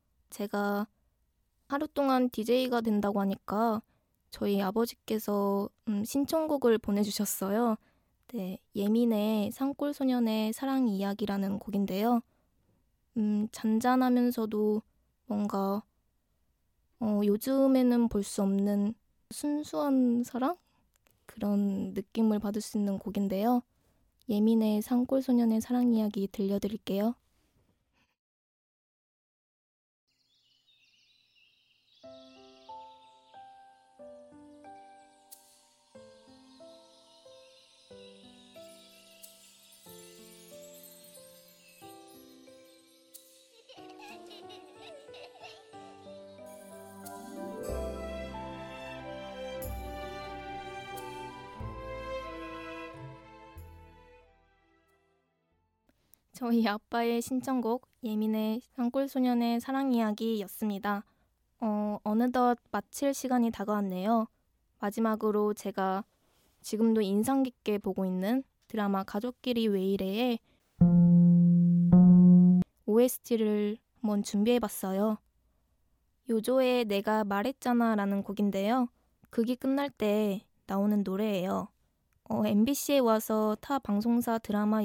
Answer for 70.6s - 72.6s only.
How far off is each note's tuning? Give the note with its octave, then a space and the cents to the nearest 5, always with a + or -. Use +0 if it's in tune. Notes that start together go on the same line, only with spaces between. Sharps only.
F3 -15
F3 +40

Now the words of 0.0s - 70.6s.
제가 하루 동안 DJ가 된다고 하니까 저희 아버지께서 음, 신청곡을 보내주셨어요. 네, 예민의 산골소년의 사랑 이야기라는 곡인데요. 음, 잔잔하면서도 뭔가 어, 요즘에는 볼수 없는 순수한 사랑? 그런 느낌을 받을 수 있는 곡인데요. 예민의 산골소년의 사랑 이야기 들려드릴게요. 저희 아빠의 신청곡 예민의 산골소년의 사랑 이야기였습니다. 어, 어느덧 마칠 시간이 다가왔네요. 마지막으로 제가 지금도 인상 깊게 보고 있는 드라마 가족끼리 왜 이래의